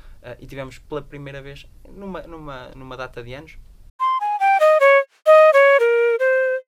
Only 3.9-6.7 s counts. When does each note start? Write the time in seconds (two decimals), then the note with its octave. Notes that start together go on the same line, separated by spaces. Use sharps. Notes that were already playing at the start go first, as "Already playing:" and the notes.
4.00 C6
4.21 G#5
4.40 G5
4.60 D#5
4.80 C#5
5.26 D#5
5.53 C#5
5.80 A#4
6.19 C5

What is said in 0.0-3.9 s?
Uh, e tivemos pela primeira vez, numa, numa, numa data de anos,